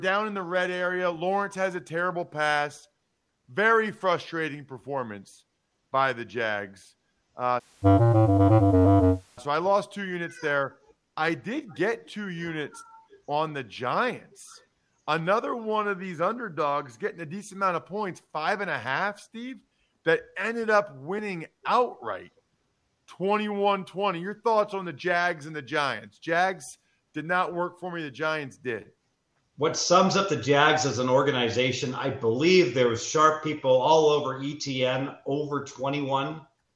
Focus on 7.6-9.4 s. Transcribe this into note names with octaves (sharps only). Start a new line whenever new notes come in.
G2
A#2
A2
G2
G2
A2
G2
F#2
G2
F#2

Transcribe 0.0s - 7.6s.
down in the red area. Lawrence has a terrible pass. Very frustrating performance by the Jags. Uh,